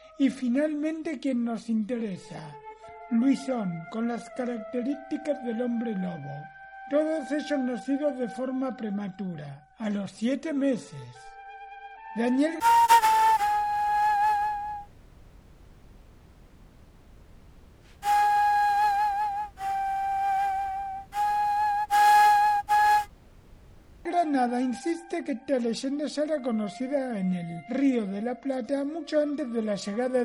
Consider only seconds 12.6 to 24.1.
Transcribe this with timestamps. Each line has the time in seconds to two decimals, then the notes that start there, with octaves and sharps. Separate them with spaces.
12.62 A#5
12.89 A#5
13.02 A5
13.39 G#5
18.04 G#5
19.58 G5
21.14 G#5
21.90 G#5
22.69 G#5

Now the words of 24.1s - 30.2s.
Granada insiste que esta leyenda será conocida en el Río de la Plata mucho antes de la llegada